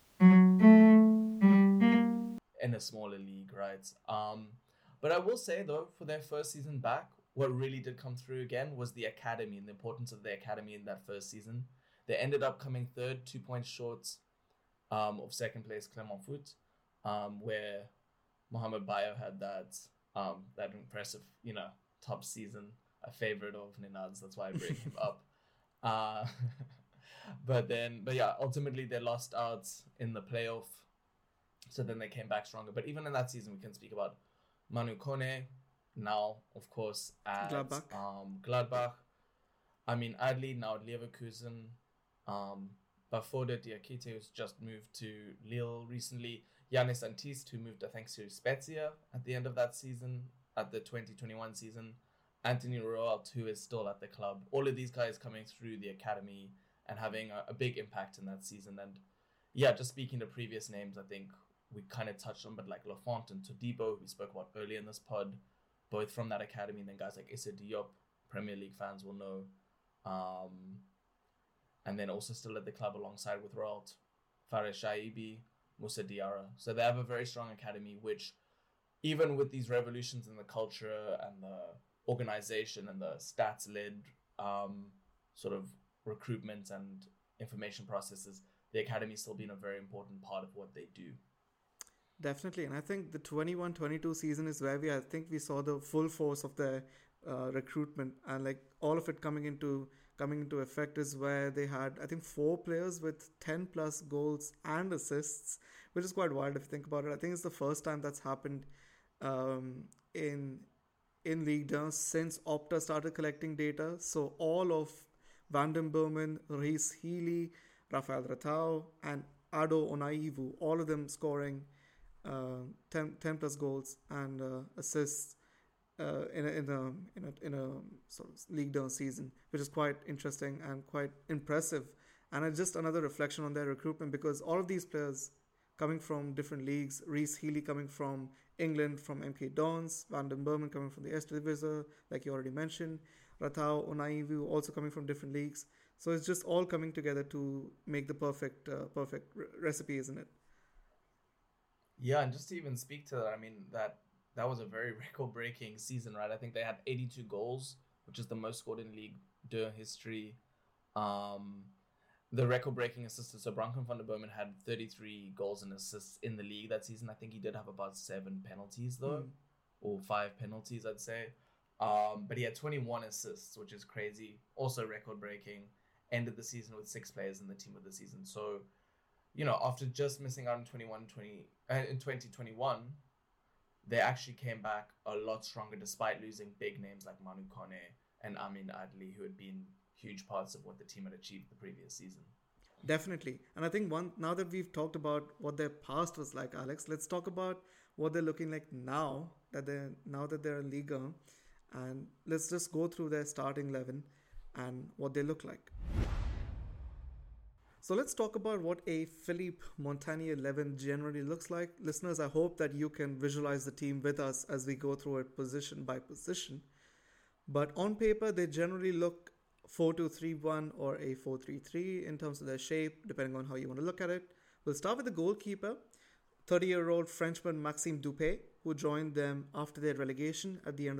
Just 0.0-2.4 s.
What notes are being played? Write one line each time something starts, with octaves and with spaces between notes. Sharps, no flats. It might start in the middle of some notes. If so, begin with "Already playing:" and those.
F#3
A3
G3
A#3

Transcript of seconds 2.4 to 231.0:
in a smaller league, right? Um, but I will say though, for their first season back, what really did come through again was the academy and the importance of the academy in that first season. They ended up coming third, two points short um, of second place Clermont Foot, um, where Mohamed Bayo had that um, that impressive, you know, top season, a favorite of Ninad's. That's why I bring him up. Uh, but then, but yeah, ultimately they lost out in the playoff. So then they came back stronger. But even in that season, we can speak about Manu Kone, now, of course, at Gladbach. Um, Gladbach. I mean, Adli, now at Leverkusen. Um, Bafode Diakite, who's just moved to Lille recently. Janis Antiste, who moved, I think, to Spezia at the end of that season at the 2021 season, Anthony Rouault, who is still at the club. All of these guys coming through the academy and having a, a big impact in that season. And yeah, just speaking to previous names, I think we kind of touched on, but like Lafont and Todibo, we spoke about earlier in this pod, both from that academy, and then guys like Issa Diop, Premier League fans will know. Um, and then also still at the club alongside with Rouault, Fares Chaibi, Moussa Diarra. So they have a very strong academy, which even with these revolutions in the culture and the organization and the stats led um, sort of recruitment and information processes, the academy still been a very important part of what they do. Definitely, and I think the 21-22 season is where we I think we saw the full force of the uh, recruitment and like all of it coming into coming into effect is where they had I think four players with 10 plus goals and assists, which is quite wild if you think about it. I think it's the first time that's happened um, in in League One since Opta started collecting data. So all of Van den Boomen, Rhys Healey, Rafael Ratao, and Ado Onaiwu, all of them scoring uh, 10, 10 plus goals and uh, assists uh, in a, in a in a in a sort of league down season, which is quite interesting and quite impressive. And it's just another reflection on their recruitment because all of these players coming from different leagues, Rhys Healey coming from England from MK Dons, Van den Boomen coming from the Eredivisie, like you already mentioned, Leitão Onaiwu also coming from different leagues. So it's just all coming together to make the perfect uh, perfect re- recipe, isn't it? Yeah, and just to even speak to that, I mean that that was a very record breaking season, right? I think they had 82 goals, which is the most scored in League Two history. Um, the record breaking assist, so Branco van den Boomen had 33 goals and assists in the league that season. I think he did have about seven penalties, though, mm. or five penalties, I'd say. Um, but he had 21 assists, which is crazy. Also record breaking. Ended the season with six players in the team of the season. So, you know, after just missing out in 21, 20, uh, in 2021, they actually came back a lot stronger despite losing big names like Manu Kone and Amine Adli, who had been huge parts of what the team had achieved the previous season. Definitely. And I think one now that we've talked about what their past was like, Alex, let's talk about what they're looking like now that they're now that they're in Liga. And let's just go through their starting eleven and what they look like. So let's talk about what a Philippe Montanier 11 generally looks like. Listeners, I hope that you can visualize the team with us as we go through it position by position. But on paper, they generally look 4 2 3 1 or a 4 3 3 in terms of their shape, depending on how you want to look at it. We'll start with the goalkeeper, 30 year old Frenchman Maxime Dupé, who joined them after their relegation at the end